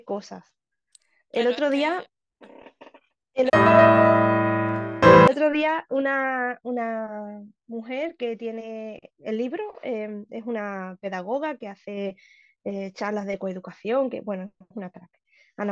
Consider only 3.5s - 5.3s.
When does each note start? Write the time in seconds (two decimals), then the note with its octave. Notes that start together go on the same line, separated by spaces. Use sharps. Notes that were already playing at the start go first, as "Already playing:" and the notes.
3.53 A2 G3 D#5
3.66 E5
3.79 D#5
5.02 A2 E3 G3 C5